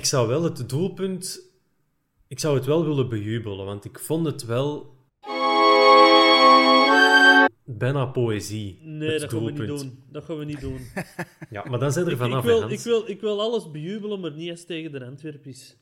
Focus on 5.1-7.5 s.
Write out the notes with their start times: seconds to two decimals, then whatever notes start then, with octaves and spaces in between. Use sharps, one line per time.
5.31 C4 E4 G#4 C#6
6.94 C#4 F#4 A4 G6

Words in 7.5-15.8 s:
bijna poëzie. Nee, het dat gaan we niet doen. Dat gaan we niet doen. Ja, maar dan zijn er ik, vanaf, ik, hè, wil, ik, wil, ik wil alles bejubelen, maar niet eens tegen de Antwerpies.